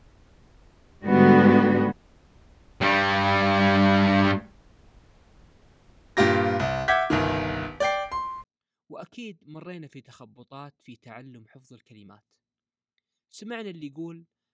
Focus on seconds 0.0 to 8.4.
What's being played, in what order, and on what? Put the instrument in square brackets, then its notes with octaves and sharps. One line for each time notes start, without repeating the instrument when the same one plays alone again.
[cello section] G#2 D3 G3 B3 F#4
[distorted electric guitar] G2 G3
[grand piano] G2 A#2 F4 G4 A#6
C2
E5 F#5 D6 G6 G#6 B6
G1 C2 D#3
D5 G5 C7
C6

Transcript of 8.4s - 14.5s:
وأكيد مرينا في تخبطات في تعلم حفظ الكلمات. سمعنا اللي يقول